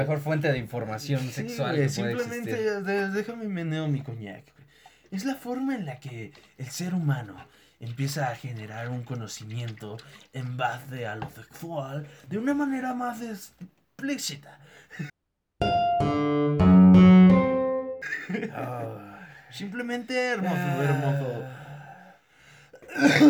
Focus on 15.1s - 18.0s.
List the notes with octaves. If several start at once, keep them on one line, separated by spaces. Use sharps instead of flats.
F5
D3
F#2
F#3
C4